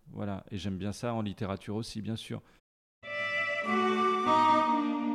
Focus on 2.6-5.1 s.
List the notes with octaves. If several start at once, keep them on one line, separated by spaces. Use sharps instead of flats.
D5 E5
A3 F#4 D6
B3 D#4
A#3 D4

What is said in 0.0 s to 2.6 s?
Voilà. Et j'aime bien ça en littérature aussi, bien sûr.